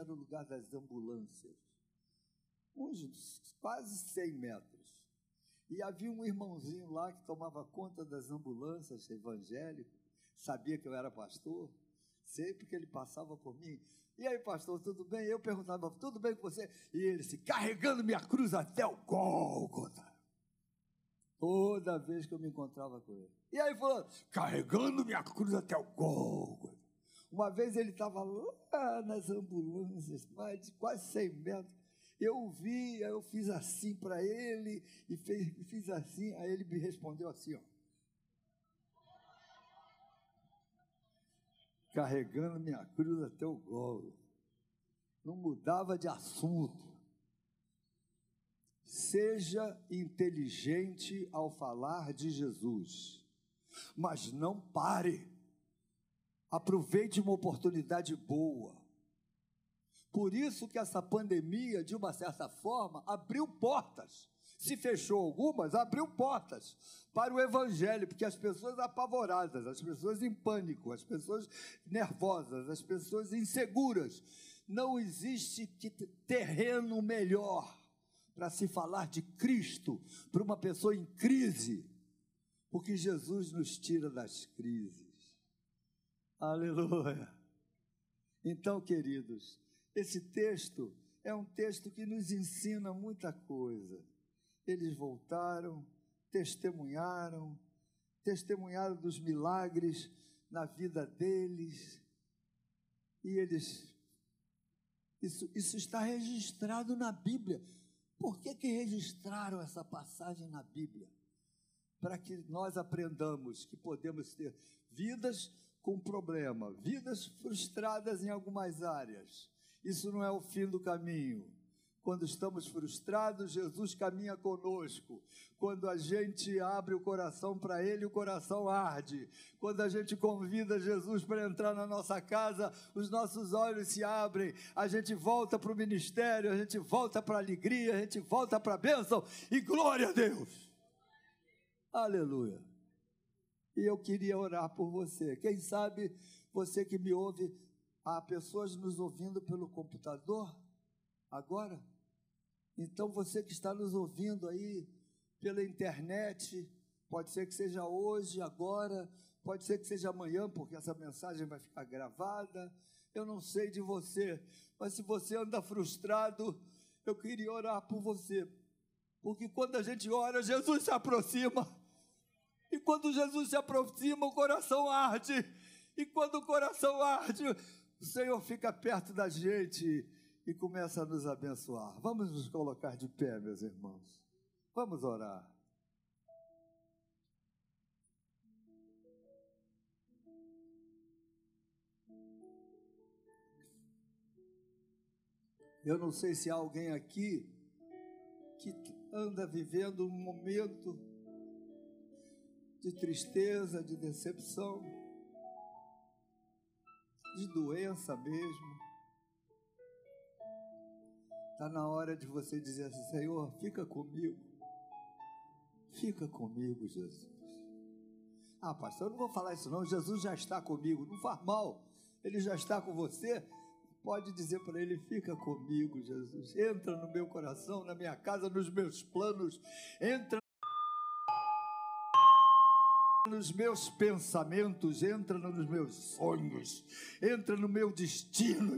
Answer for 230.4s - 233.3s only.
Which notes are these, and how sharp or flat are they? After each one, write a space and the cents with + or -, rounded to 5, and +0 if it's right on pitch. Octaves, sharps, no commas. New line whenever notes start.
D#6 -45
G#5 +35
C6 +35